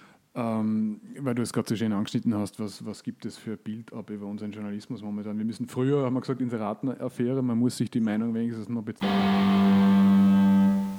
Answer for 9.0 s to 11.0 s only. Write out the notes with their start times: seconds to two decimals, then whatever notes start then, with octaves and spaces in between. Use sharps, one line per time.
9.03 G3 B4 F5 F#5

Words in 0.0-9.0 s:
Ähm, weil du es gerade so schön angeschnitten hast, was, was gibt es für Bild ab über unseren Journalismus momentan? Wir müssen früher, haben wir gesagt, Inseratenaffäre, man muss sich die Meinung wenigstens noch,